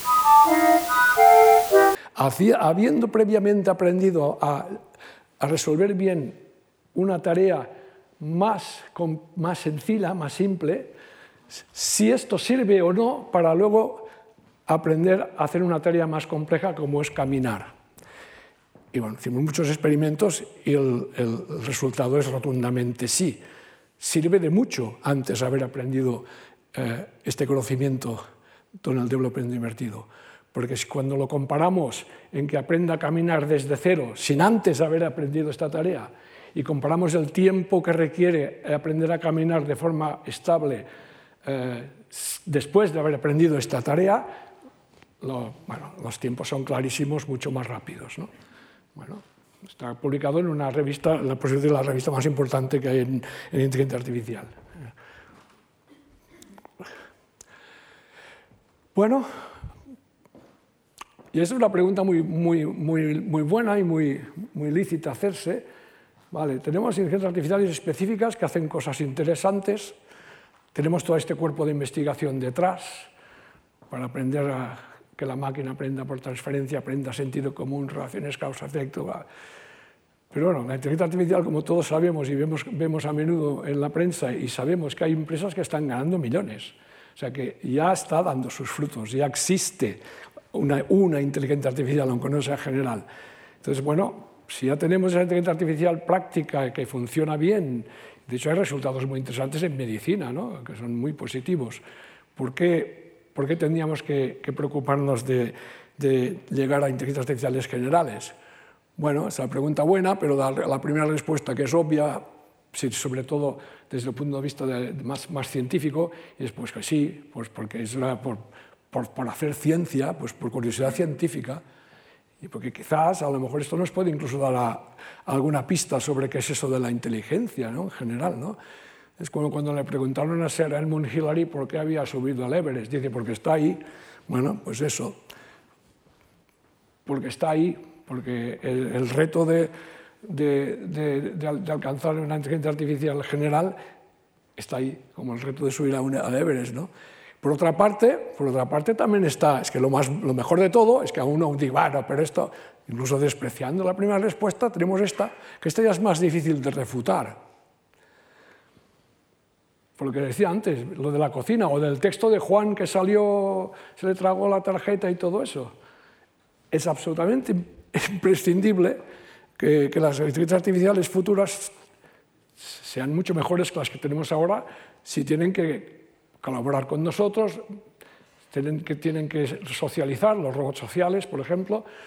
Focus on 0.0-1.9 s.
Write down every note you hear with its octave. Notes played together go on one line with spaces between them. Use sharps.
B5 D#6
A5 D6
D#4 E4 F5
B5 D#6 F#6
A4 F5 G5
E4 G4 B4 D#5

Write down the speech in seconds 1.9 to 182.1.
habiendo previamente aprendido a, a resolver bien una tarea más, más sencilla, más simple, si esto sirve o no para luego aprender a hacer una tarea más compleja como es caminar. Y bueno, hicimos muchos experimentos y el, resultado es rotundamente sí. Sirve de mucho antes haber aprendido eh, este conocimiento con el development invertido. Porque cuando lo comparamos en que aprenda a caminar desde cero, sin antes haber aprendido esta tarea, y comparamos el tiempo que requiere aprender a caminar de forma estable eh, después de haber aprendido esta tarea, bueno, los tiempos son clarísimos, mucho más rápidos. ¿no? Bueno, está publicado en una revista, la, la revista más importante que hay en, en inteligencia artificial. Bueno, y es una pregunta muy, muy, muy, muy buena y muy, muy lícita hacerse. Vale, tenemos inteligencias artificiales específicas que hacen cosas interesantes, tenemos todo este cuerpo de investigación detrás para aprender a que la máquina aprenda por transferencia, aprenda sentido común, relaciones causa-efecto. Pero bueno, la inteligencia artificial, como todos sabemos y vemos, vemos a menudo en la prensa, y sabemos que hay empresas que están ganando millones. O sea que ya está dando sus frutos, ya existe una, una inteligencia artificial, aunque no sea general. Entonces, bueno, si ya tenemos esa inteligencia artificial práctica que funciona bien, de hecho hay resultados muy interesantes en medicina, ¿no? que son muy positivos, ¿por qué, por qué tendríamos que, preocuparnos de, llegar a inteligencias artificiales generales? Bueno, es la pregunta buena, pero la primera respuesta, que es obvia, sobre todo desde el punto de vista más, más, científico, es pues que sí, pues porque es por, por, por, hacer ciencia, pues por curiosidad científica, y porque quizás a lo mejor esto nos puede incluso dar alguna pista sobre qué es eso de la inteligencia en general. Es como cuando le preguntaron a Sir Edmund Hillary por qué había subido al Everest. Dice, porque está ahí. Bueno, pues eso. Porque está ahí, porque el, reto de, alcanzar una inteligencia artificial general está ahí, como el reto de subir a, una, a Everest. ¿no? Por otra parte, por otra parte también está, es que lo, más, lo mejor de todo es que a uno diga, bueno, pero esto, incluso despreciando la primera respuesta, tenemos esta, que esta ya es más difícil de refutar. Por lo que decía antes, lo de la cocina o del texto de Juan que salió, se le tragó la tarjeta y todo eso. Es absolutamente imprescindible que, que las inteligencias artificiales futuras sean mucho mejores que las que tenemos ahora si tienen que colaborar con nosotros, tienen que, tienen que socializar, los robots sociales, por ejemplo,